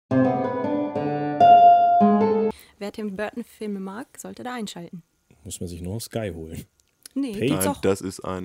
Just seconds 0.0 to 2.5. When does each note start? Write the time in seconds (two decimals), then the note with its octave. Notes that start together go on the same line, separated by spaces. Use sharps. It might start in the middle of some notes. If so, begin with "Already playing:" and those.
0.11 C3
0.24 B3
0.44 B4
0.64 D4
0.95 D3
1.40 F5
2.00 G#3
2.21 A4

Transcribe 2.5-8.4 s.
wer Tim Burton-Filme mag, sollte da einschalten. Muss man sich nur auf Sky holen. Nee, Pay- Nein, das ist ein.